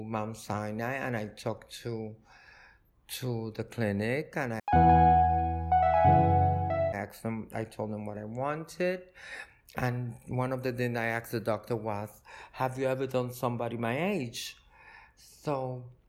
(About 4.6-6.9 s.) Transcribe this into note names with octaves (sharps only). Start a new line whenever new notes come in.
G#5
E2 E3 F#5
G#5
F#5
E5
G#5
F#2 C#3 E3 F#5
E5